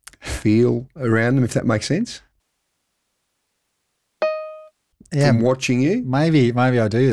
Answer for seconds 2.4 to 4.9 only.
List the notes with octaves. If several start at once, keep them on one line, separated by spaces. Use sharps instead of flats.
D#5